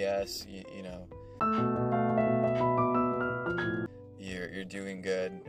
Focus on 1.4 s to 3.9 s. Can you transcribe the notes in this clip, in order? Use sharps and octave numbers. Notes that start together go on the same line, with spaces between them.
A3 E6
B2
B2
A3 F5
A3
E5
B2
B3 E5
B2 B5
B2 D6
B3 E6
B3
F6
B2
F3 F6
A2 G#6